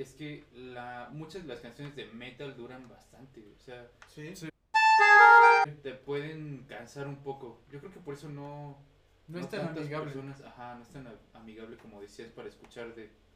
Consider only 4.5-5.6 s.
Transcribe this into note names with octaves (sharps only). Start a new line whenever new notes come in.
A5
G#4
A#4
G5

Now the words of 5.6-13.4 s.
Te pueden cansar un poco. Yo creo que por eso no, No es tan amigable. personas, ajá, no es tan amigable como decías para escuchar de